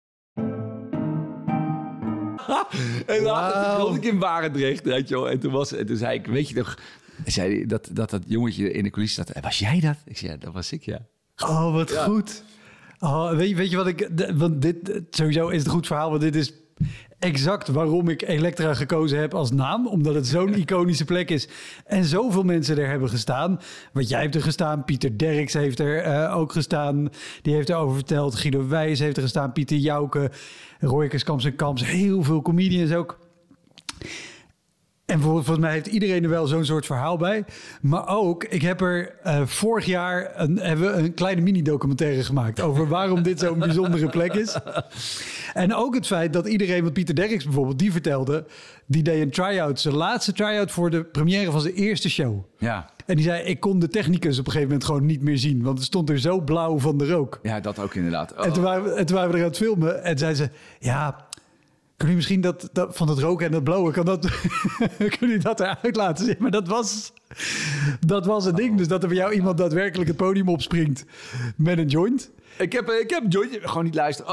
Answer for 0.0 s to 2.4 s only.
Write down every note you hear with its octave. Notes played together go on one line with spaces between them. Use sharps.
A2 A3 C4
D#3 A3 C4 D#4
D#3 A3 C4 D#4 G5
A2 A3 D#4